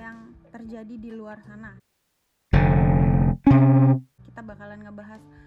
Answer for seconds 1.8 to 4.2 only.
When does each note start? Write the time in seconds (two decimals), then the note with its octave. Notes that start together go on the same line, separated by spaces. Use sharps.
2.53 F1 D3
3.47 C3 C#4